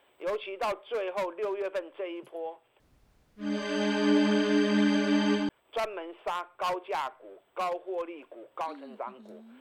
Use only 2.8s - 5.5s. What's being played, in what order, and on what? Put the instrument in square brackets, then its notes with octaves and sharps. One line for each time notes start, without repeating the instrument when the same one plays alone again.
[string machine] G#3 D4 G6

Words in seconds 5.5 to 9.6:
专门杀高价股、高获利股、高成长股，